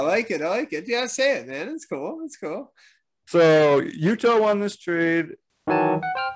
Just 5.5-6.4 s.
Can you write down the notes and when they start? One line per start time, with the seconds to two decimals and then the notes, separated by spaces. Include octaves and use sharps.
5.67 D#3 E3 F#3 G#5 A5
6.03 F#5
6.15 C5 G5 F6